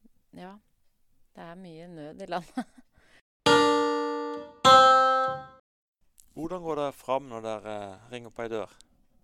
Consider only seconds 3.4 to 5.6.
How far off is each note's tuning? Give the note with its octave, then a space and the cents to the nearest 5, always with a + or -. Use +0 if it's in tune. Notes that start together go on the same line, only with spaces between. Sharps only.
D4 +0 A#4 +15
C4 +0 C6 +0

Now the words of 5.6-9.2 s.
Hvordan går det fram når dere ringer på ei dør?